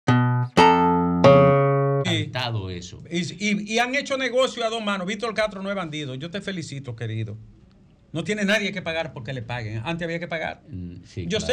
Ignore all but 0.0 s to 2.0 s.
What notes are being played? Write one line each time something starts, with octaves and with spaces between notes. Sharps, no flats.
B2
F2 A4 A#5
C#3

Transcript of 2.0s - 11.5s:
asaltado eso. Y, y- y han hecho negocio a dos manos. Víctor Castro no es bandido. Yo te felicito, querido. No tiene nadie que pagar porque le paguen. Antes había que pagar. Mm, sí, yo claro.